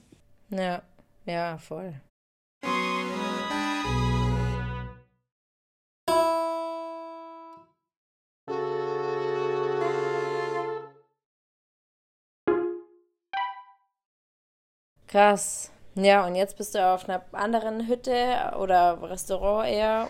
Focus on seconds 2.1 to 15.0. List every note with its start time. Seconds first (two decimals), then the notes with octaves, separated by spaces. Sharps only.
2.63 F#3 B3 C#4 C6 C#6 D#6
3.13 G#3 B5 D#6 G#6
3.50 D4 G5 A5
3.85 B1 G#4
4.31 B3
6.08 E4
8.48 C#3 F#4 A4
9.81 F4
12.47 F4 G#4
13.33 G5 B5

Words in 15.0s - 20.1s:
Krass. Ja, und jetzt bist du auf einer anderen Hütte oder Restaurant eher.